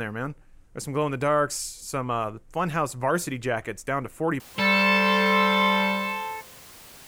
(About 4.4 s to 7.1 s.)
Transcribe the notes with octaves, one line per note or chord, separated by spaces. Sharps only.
G3 A4 C5 C6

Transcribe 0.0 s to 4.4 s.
there, man. There's some glow in the darks, some uh, Funhaus varsity jackets down to 40